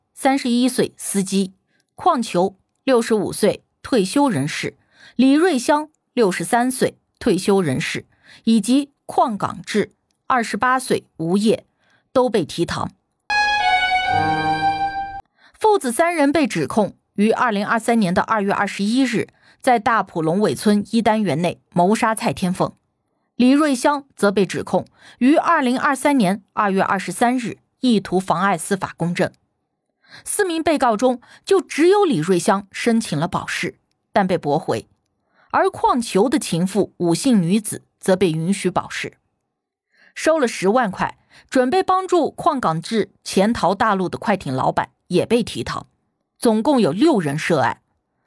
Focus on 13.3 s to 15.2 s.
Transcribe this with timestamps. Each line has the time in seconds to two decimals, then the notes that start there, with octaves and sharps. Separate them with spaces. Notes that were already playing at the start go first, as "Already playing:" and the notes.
Already playing: G#5
13.61 F#5
14.07 G2 D#3 G5